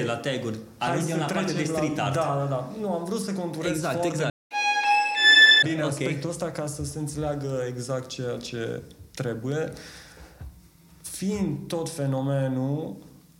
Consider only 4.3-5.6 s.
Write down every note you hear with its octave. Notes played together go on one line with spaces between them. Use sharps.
G#5
E7
A6